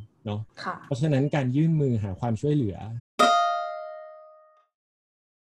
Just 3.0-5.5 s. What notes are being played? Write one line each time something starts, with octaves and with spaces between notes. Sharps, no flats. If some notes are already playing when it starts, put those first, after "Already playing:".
D#5 F5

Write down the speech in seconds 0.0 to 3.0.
เนาะเพราะฉะนั้นการยื่นมือหาความช่วยเหลือ